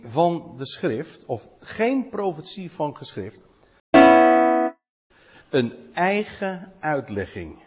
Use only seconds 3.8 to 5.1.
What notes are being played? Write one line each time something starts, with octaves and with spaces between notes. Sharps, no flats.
B3 C#4 E4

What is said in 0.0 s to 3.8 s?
van de schrift, of geen profetie van geschrift,